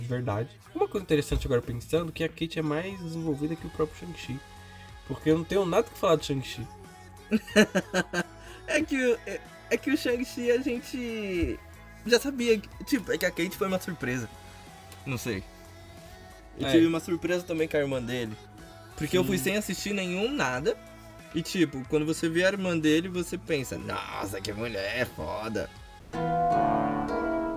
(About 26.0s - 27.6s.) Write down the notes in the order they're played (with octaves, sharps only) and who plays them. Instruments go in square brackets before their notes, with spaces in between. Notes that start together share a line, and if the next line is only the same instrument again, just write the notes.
[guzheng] E3 B3 F4
[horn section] A2 D3 [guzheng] C#4 F#4
[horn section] G#3 A#3 E4 [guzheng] A#4